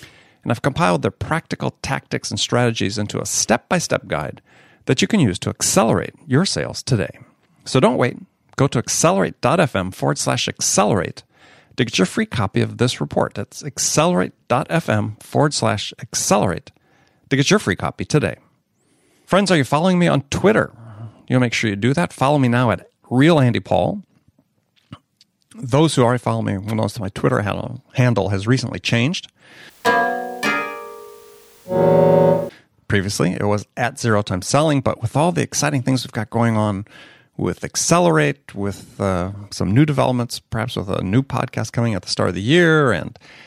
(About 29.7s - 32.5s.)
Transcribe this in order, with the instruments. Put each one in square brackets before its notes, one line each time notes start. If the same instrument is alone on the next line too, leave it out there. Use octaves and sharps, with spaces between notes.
[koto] F#3 A#3 B3
G#4 A#4 D5
[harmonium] E2 A#2 F#3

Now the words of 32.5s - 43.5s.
Previously, it was at zero time selling, but with all the exciting things we've got going on with Accelerate, with uh, some new developments, perhaps with a new podcast coming at the start of the year, and